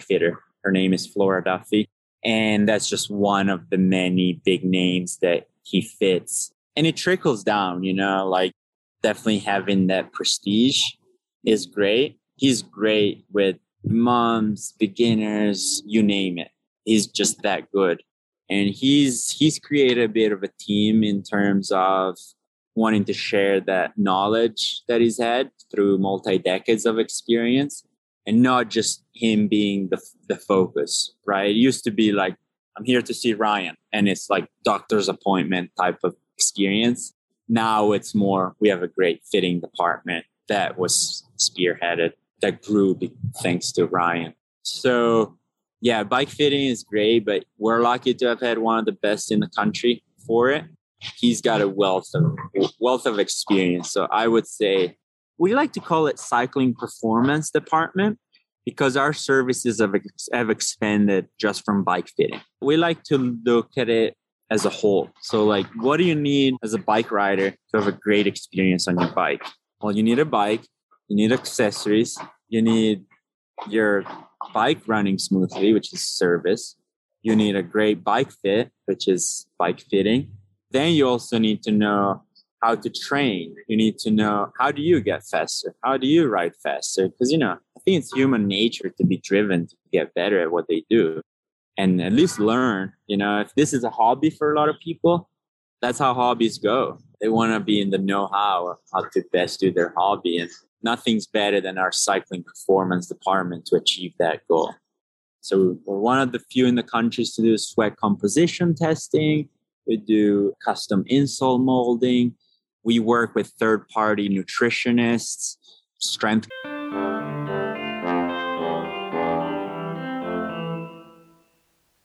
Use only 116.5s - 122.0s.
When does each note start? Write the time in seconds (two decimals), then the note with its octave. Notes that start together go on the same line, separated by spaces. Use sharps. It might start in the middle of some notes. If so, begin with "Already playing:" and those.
Already playing: C5
116.64 D4
116.92 G2 A3
117.20 D3
117.47 G2 A3
117.75 F4
118.02 F2 C4
118.29 C5
118.57 E2 G3
118.84 F4
119.12 E2 D4
119.40 G3
119.67 E3
119.95 C4
120.22 F2 A3
120.49 E3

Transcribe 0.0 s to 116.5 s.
fitter. Her name is Flora Duffy. And that's just one of the many big names that he fits. And it trickles down, you know, like definitely having that prestige is great. He's great with moms, beginners, you name it. He's just that good. And he's he's created a bit of a team in terms of wanting to share that knowledge that he's had through multi decades of experience and not just him being the, the focus, right? It used to be like, I'm here to see Ryan and it's like doctor's appointment type of experience. Now it's more, we have a great fitting department that was spearheaded that grew thanks to Ryan. So yeah, bike fitting is great, but we're lucky to have had one of the best in the country for it. He's got a wealth of wealth of experience. So I would say we like to call it cycling performance department because our services have, have expanded just from bike fitting. We like to look at it as a whole. So like what do you need as a bike rider to have a great experience on your bike? Well, you need a bike, you need accessories, you need your bike running smoothly, which is service. You need a great bike fit, which is bike fitting. Then you also need to know how to train. You need to know how do you get faster? How do you ride faster? Because, you know, I think it's human nature to be driven to get better at what they do and at least learn. You know, if this is a hobby for a lot of people, that's how hobbies go. They want to be in the know how, how to best do their hobby. And nothing's better than our cycling performance department to achieve that goal. So we're one of the few in the countries to do sweat composition testing. We do custom insole molding. We work with third party nutritionists strength